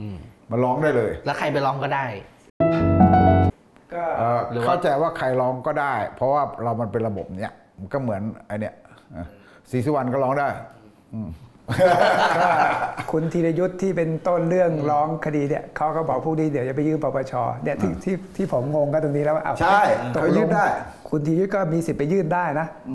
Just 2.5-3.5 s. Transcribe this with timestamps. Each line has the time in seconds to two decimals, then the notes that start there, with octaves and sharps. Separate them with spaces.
2.60 E3 E5
2.79 F#1
3.00 F#2 F#5
3.13 F#5
3.19 F#1
3.27 E5